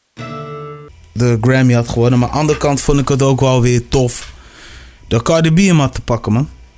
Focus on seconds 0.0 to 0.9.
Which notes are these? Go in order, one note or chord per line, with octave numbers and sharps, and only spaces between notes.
D#2 D3 E5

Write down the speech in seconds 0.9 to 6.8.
de Grammy had gewonnen. Maar aan de andere kant vond ik het ook wel weer tof dat Cardi B hem had te pakken, man.